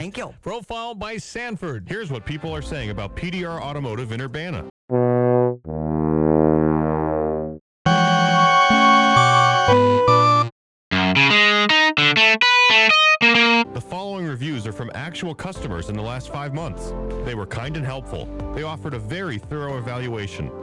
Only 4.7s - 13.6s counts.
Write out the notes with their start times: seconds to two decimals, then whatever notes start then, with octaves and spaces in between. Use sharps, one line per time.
4.91 B2
5.66 D#2
7.86 E3 F3 G#3 C#5 F#5 G5
8.27 C#6
8.70 A3 C#4
9.16 B2 D6
9.68 G#2 B3 B4
10.08 A#2 D4 D6
10.92 F#2
11.16 C#3
11.30 G#3
11.70 D#4
11.98 D3
12.17 A3
12.42 B4
12.70 A3
12.90 D#5
13.22 A#3
13.35 A#3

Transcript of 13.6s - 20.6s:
The following reviews are from actual customers in the last five months. They were kind and helpful. They offered a very thorough evaluation.